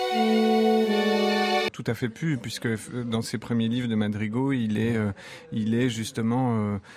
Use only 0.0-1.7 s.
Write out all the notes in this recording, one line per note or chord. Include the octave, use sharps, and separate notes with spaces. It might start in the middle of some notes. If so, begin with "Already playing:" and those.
Already playing: F#4 B4 F#5
A3
G#3 F#4 A4 D5 F#5